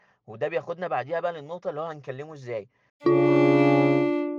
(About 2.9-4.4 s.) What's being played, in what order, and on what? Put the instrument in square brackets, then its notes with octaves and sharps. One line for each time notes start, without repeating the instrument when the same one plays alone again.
[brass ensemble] C#3 [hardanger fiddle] D4 [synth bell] F4